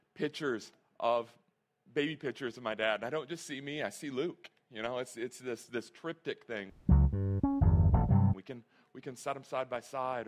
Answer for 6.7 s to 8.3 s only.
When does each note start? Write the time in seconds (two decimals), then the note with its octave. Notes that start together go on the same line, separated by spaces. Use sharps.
6.89 C#2 F#3
7.13 G2
7.43 C#4
7.61 G1 E2
7.93 D#1 A1 F2
8.09 G2 C3 F#3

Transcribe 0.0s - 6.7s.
pictures of baby pictures of my dad, and I don't just see me, I see Luke. You know, it's, it's this, this triptych thing.